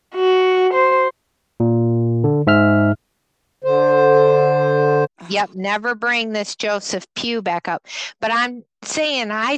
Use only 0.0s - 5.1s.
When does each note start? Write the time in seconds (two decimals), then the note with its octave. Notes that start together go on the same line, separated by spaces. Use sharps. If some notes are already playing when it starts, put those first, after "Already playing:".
0.15 F#4
0.74 C5
1.60 A#2
2.24 D3
2.47 G#2 E5 F6
3.64 D3 C5